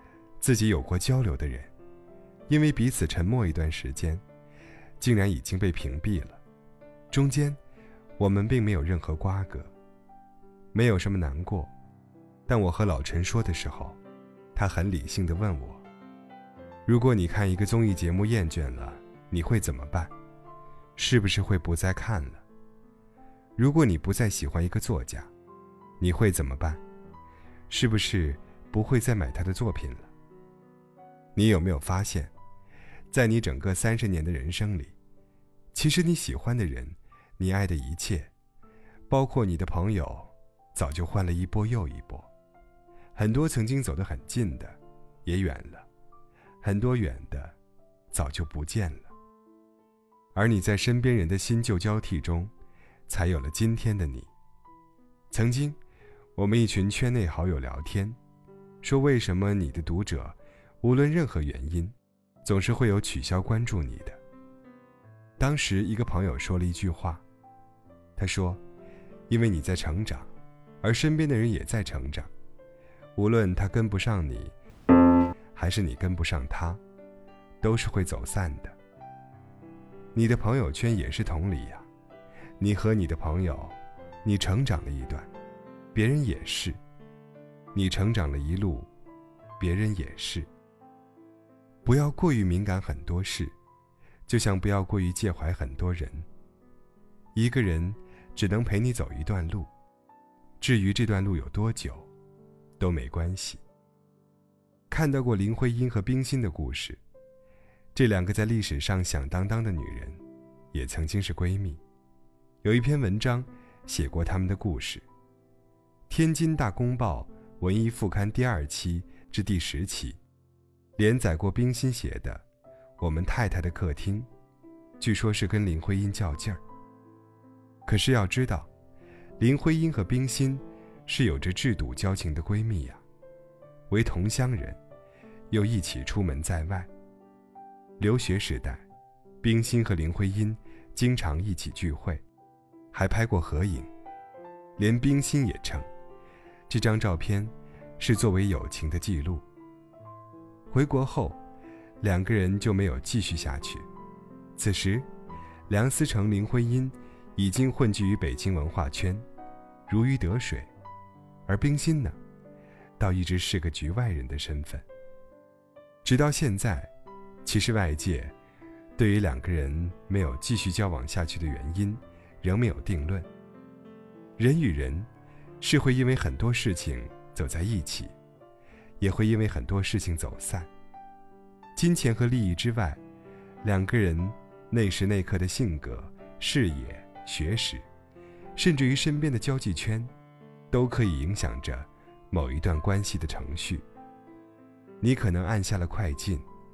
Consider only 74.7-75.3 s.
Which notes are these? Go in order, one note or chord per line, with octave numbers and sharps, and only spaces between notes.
F2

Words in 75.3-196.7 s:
还是你跟不上他，都是会走散的。你的朋友圈也是同理呀，你和你的朋友，你成长了一段，别人也是；你成长了一路，别人也是。不要过于敏感很多事，就像不要过于介怀很多人。一个人只能陪你走一段路。至于这段路有多久，都没关系。看到过林徽因和冰心的故事，这两个在历史上响当当的女人，也曾经是闺蜜。有一篇文章写过她们的故事，《天津大公报》文艺副刊第二期至第十期，连载过冰心写的《我们太太的客厅》，据说是跟林徽因较劲儿。可是要知道。林徽因和冰心是有着志笃交情的闺蜜呀，为同乡人，又一起出门在外。留学时代，冰心和林徽因经常一起聚会，还拍过合影。连冰心也称，这张照片是作为友情的记录。回国后，两个人就没有继续下去。此时，梁思成、林徽因。已经混迹于北京文化圈，如鱼得水，而冰心呢，倒一直是个局外人的身份。直到现在，其实外界对于两个人没有继续交往下去的原因，仍没有定论。人与人是会因为很多事情走在一起，也会因为很多事情走散。金钱和利益之外，两个人那时那刻的性格、视野、学识，甚至于身边的交际圈，都可以影响着某一段关系的程序。你可能按下了快进，